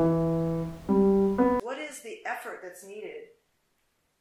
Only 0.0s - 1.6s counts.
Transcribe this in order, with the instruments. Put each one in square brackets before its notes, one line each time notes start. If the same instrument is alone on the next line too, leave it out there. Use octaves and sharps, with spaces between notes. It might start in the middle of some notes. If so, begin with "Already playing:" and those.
Already playing: [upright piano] E3
G3
B3